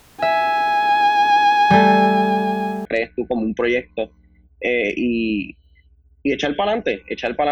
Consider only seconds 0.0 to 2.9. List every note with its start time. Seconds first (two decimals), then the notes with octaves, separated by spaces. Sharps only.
0.22 E5 G#5
1.70 G3 A3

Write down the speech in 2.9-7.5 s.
crees tú como un proyecto eh, y, echar para adelante, echar para